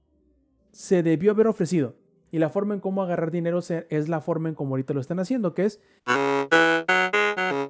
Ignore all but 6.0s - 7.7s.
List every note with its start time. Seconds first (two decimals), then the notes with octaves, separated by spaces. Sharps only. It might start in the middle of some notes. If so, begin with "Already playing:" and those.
6.08 B2
6.15 C#3
6.52 E3
6.89 F#3
7.13 G#3
7.37 F#3
7.51 C#3